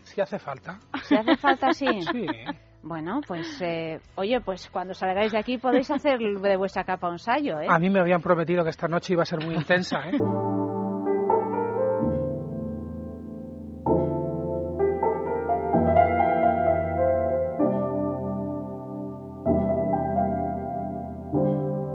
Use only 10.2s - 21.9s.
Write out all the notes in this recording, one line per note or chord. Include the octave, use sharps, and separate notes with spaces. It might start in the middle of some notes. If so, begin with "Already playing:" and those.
Already playing: A2 G3 D4 A4
G4
G4
A4
A#4
A#4
C5
E2 D3 A3
E2 D3 F3 C4 E4 A4
G4
A4
A#4
F5
F2 E3 A#3 E4 G5
E5
F5
G5
F5
E5
C5
C5
C3 G3 D4 D5
E2 C3 G3 A#3 D4 E5
E5
G5
F5
D3 G3 C4